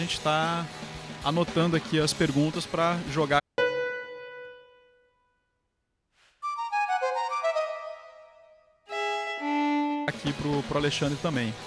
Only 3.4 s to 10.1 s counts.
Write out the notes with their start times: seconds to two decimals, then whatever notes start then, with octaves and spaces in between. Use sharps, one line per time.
3.58 B4
6.43 D6
6.57 A#5
6.72 G#5
6.88 F#5
7.02 C5
7.15 A#5
7.30 D6
7.43 E5
7.55 D#5
8.88 G#4 E5
9.40 D4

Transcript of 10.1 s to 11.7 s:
aqui pro, pro Alexandre também,